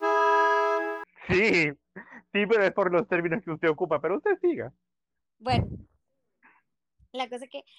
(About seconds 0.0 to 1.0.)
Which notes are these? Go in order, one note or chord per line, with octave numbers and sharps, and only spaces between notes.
E4 G#4